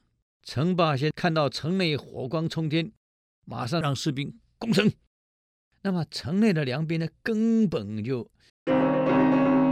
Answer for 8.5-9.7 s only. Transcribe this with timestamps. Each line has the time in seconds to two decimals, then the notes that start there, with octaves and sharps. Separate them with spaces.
8.67 C2 C3 D#3 C4
8.80 C#4
8.93 C4
9.06 C2 C3 D#3 C#4
9.19 D#4
9.32 C#4
9.45 C2 C3 D#3